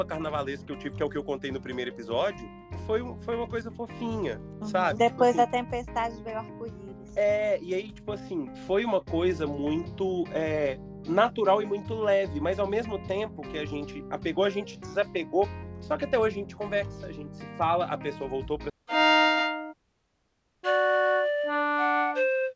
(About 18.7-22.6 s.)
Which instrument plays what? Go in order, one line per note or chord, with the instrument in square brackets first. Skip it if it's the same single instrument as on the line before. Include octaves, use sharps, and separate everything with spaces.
[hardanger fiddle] D#4 F5
[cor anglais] F#4 [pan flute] D5
[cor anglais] D4
[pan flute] F#5
C5